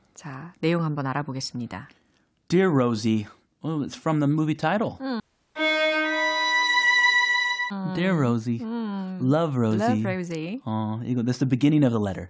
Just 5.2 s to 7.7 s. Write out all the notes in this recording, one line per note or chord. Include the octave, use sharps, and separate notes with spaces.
D#4
B5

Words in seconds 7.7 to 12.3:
Dear Rosie. Love Rosie. Love Rosie. Oh, 이거, that's the beginning of the letter.